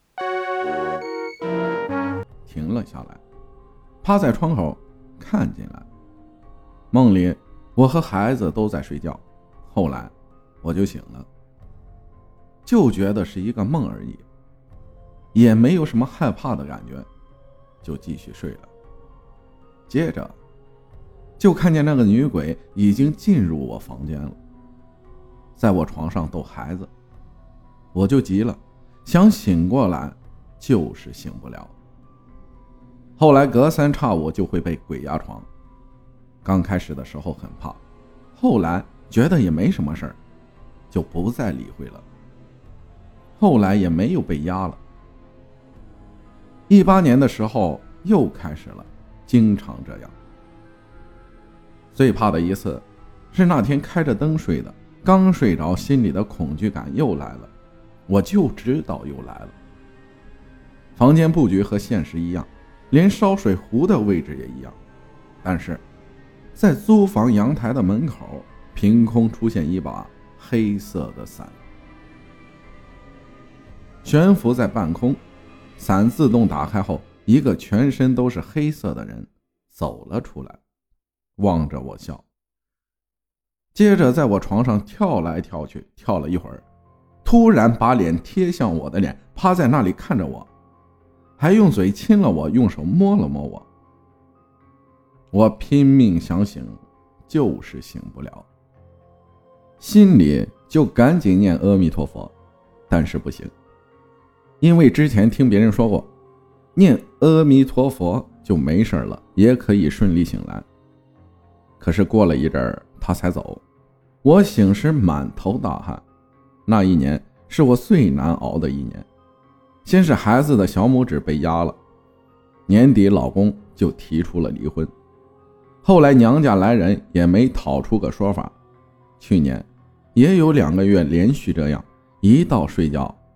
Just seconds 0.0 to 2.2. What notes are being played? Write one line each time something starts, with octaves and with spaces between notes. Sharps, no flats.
F#4 C#5 F#5
D#2
E4 F#4 A#4 C#7
F#1 G2 F3 E4 A#4
G2 C#4 A#4